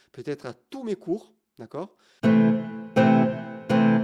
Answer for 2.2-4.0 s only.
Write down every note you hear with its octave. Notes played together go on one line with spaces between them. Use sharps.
C3 E3 A3 C4
C3 E3 A3 C4
C3 E3 A3 C4